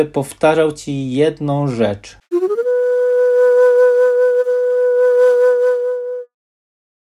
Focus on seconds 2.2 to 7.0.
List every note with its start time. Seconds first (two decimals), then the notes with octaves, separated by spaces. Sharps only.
2.32 F4
2.41 F#4
2.49 G#4
2.56 A#4
2.64 B4
4.45 B4